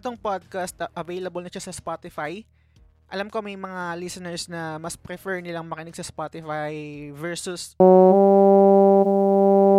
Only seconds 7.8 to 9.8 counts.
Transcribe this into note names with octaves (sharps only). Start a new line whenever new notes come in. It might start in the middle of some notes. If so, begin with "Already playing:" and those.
Already playing: F#3
G3
G3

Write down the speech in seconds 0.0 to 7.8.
itong podcast uh, available na siya sa Spotify alam ko may mga listeners na mas prefer nilang makinig sa Spotify versus